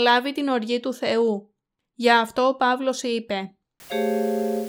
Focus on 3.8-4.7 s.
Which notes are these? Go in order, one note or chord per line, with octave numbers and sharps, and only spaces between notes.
A3 G4 G#4 C5 C#5 F5